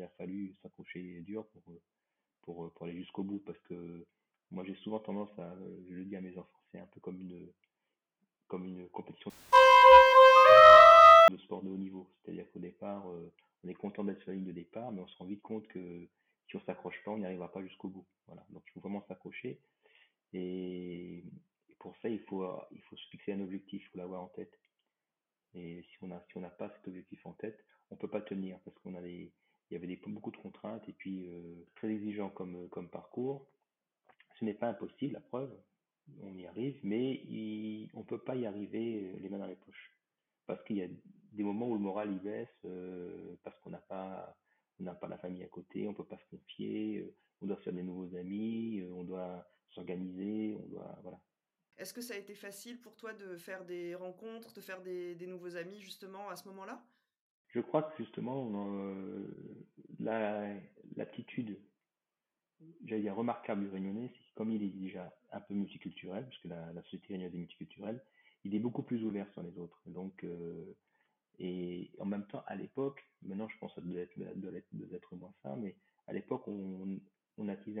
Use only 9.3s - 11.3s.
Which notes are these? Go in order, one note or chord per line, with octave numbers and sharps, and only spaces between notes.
C5 B5
C5
C5 C6
D#6
D#5
E6
C6
E5 D#6
D#6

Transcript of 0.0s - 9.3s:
il a fallu s'accrocher dur pour, pour, pour aller jusqu'au bout parce que j'ai souvent tendance à, je le dis à mes enfants, c'est un peu comme une, comme une compétition